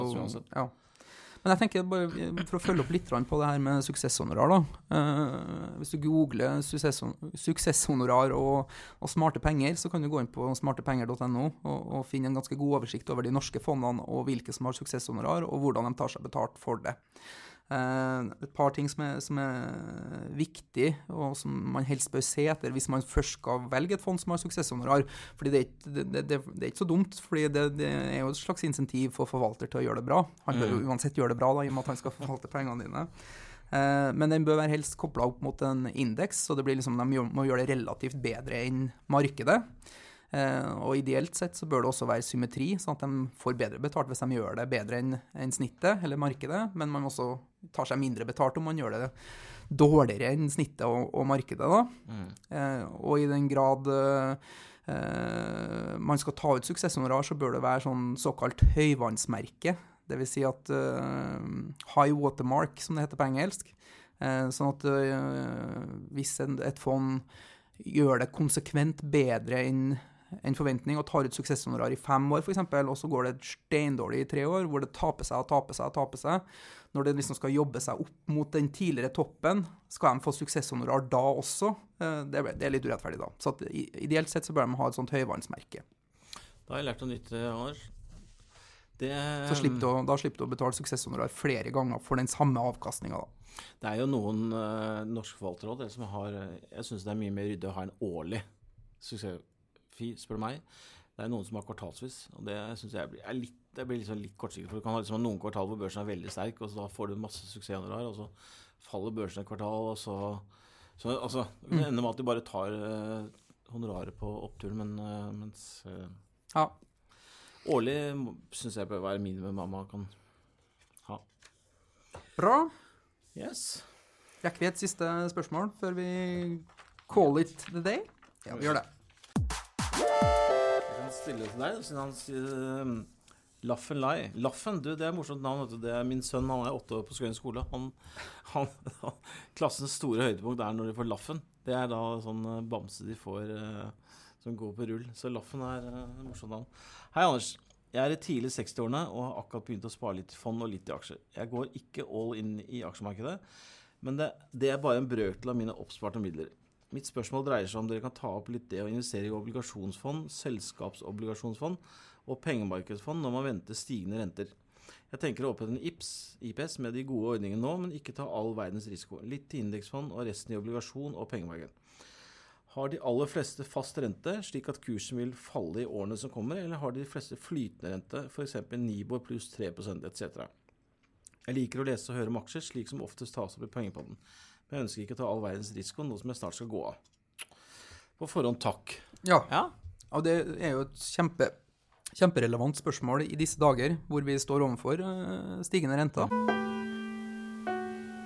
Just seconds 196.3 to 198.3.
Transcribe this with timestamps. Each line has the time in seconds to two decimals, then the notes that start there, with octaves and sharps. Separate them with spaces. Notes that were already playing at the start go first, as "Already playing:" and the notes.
Already playing: A3 B4
196.48 G4
197.67 F#4